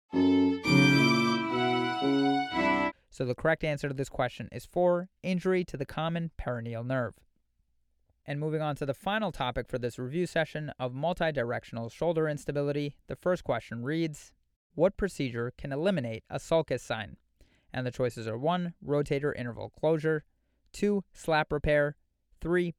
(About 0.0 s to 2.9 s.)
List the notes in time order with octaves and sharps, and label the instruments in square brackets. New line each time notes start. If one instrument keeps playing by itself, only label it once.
[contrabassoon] F#2 [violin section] A4
[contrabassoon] B1 [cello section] C#3 F#3 [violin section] D6 G6
[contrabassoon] A#2 [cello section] E4
[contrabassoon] B2 [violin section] F#5
[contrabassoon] C#3
[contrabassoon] C2 [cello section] D4 E4